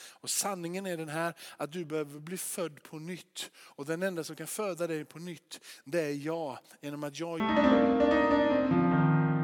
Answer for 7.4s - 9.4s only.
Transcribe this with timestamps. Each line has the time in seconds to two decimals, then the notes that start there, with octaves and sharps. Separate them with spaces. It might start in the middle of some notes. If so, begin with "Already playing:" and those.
Already playing: G3 A3
7.49 D#4
7.56 D4
7.64 C4
7.71 A#3
8.00 D4
8.11 D#4
8.31 D4
8.50 C4
8.71 F3
8.91 D#3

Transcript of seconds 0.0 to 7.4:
Och sanningen är den här att du behöver bli född på nytt. Och den enda som kan föda dig på nytt det är jag genom att jag